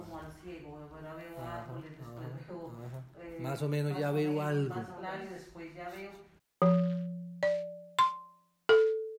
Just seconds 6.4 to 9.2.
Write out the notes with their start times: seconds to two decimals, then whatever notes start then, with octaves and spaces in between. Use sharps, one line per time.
6.62 F3
7.43 D5
7.99 C6
8.69 A4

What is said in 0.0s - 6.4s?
Como al ciego, ahora veo Ajá, árboles, después ajá, veo... ajá. eh, Más o menos ya veo menos, algo. Más claro, y después ya veo.